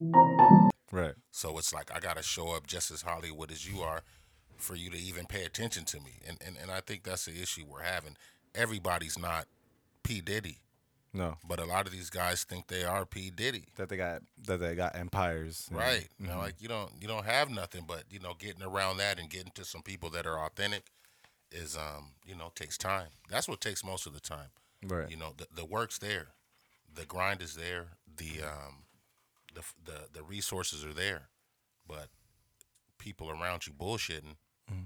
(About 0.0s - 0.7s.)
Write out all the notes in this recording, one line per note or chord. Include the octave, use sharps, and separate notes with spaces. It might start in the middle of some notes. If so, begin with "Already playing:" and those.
Already playing: E3
C4 A#5
A5
G3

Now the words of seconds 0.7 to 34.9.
Right. So it's like I gotta show up just as Hollywood as you are for you to even pay attention to me. And and, and I think that's the issue we're having. Everybody's not P. Diddy. No. But a lot of these guys think they are P. Diddy. That they got that they got empires. Right. You know, like you don't you don't have nothing, but you know, getting around that and getting to some people that are authentic is um, you know, takes time. That's what takes most of the time. Right. You know, the, the work's there. The grind is there. The um the the the resources are there. But people around you bullshitting,